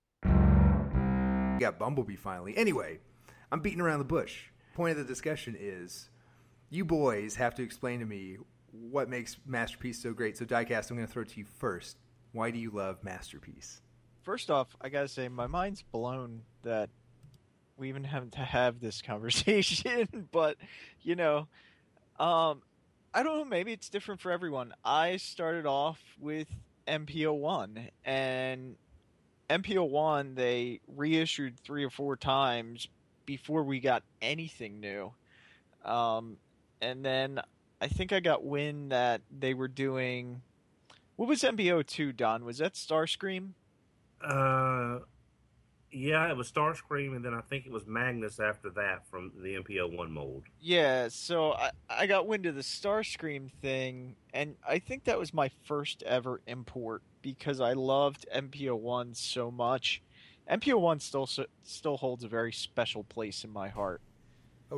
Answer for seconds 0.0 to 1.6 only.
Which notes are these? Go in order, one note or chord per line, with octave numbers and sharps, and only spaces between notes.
C#2 F#2
C2